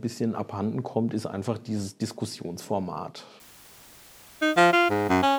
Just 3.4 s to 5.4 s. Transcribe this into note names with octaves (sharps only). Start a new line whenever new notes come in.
D#4
F3
F4
G#2
F#2
C#4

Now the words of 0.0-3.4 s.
bisschen abhanden kommt, ist einfach dieses Diskussionsformat.